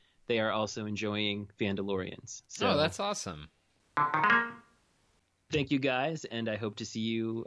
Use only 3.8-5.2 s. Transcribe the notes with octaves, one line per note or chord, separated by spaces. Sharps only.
D3
D#3
G#3
A#3